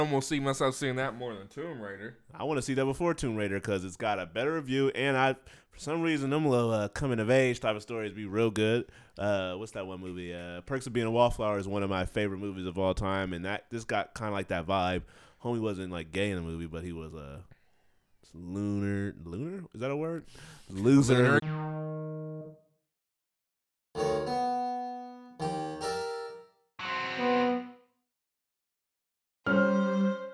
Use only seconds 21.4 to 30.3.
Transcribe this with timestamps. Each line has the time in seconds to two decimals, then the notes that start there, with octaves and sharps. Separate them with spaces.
21.42 D#3
23.95 D2 D#3 C#5
24.27 B3
25.40 D#2 G4
25.81 G4 A#4 D5 E5
26.80 F#3 C4
27.18 B3
29.46 G3 C#4 C5 F6